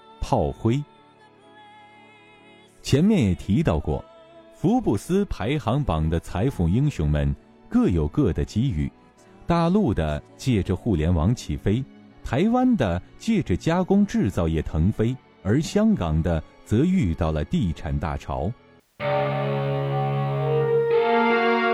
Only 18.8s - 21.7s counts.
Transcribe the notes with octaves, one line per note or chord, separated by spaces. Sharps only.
C#2 D5
C#5
A#4
A#3 G#4 A4 F5
F#4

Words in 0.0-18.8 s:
炮灰。前面也提到过。福布斯排行榜的财富英雄们各有各的机遇，大陆的借着互联网起飞，台湾的借着加工制造业腾飞，而香港的则遇到了地产大潮。